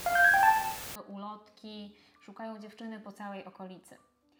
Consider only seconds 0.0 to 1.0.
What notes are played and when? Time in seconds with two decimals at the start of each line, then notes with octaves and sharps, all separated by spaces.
0.06 F5
0.15 G6
0.25 G#6
0.34 G5
0.43 A5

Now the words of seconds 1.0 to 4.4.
ulotki, szukają dziewczyny po całej okolicy.